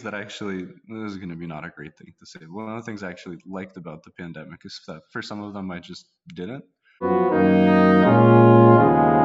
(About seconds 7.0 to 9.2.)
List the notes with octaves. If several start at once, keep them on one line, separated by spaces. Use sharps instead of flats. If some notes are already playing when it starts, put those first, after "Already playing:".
Already playing: F#2 F3 B3 F#4
F#2 D#3 A#3 D#4
A#2 G#3 C#4 F4
D#2 C#3 F3 G#3 B3